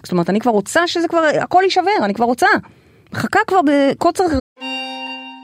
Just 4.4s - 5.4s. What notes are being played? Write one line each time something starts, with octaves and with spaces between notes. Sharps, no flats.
C4 A#5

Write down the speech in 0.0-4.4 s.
זאת אומרת, אני כבר רוצה שזה כבר, הכל יישבר, אני כבר רוצה. מחכה כבר בקוצר